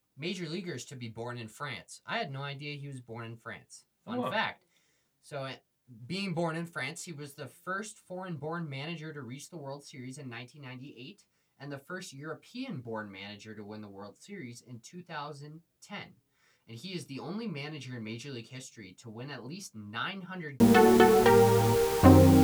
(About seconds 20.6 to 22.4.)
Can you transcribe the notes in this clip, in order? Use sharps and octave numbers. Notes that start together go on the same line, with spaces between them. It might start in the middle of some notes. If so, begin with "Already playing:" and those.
Already playing: A2 G3 A#3
F#4 A4
F#4 A4
G4 A#4
F#2 D#3 F#3 C4